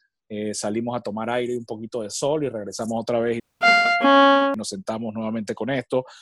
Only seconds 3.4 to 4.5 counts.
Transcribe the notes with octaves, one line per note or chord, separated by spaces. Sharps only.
F5
C#4